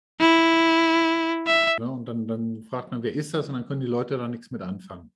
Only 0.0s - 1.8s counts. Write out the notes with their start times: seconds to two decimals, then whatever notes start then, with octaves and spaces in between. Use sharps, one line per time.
0.20 E4
1.47 E5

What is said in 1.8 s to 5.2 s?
Ne? Und dann, dann fragt man, wer ist das? Und dann können die Leute da nichts mit anfangen.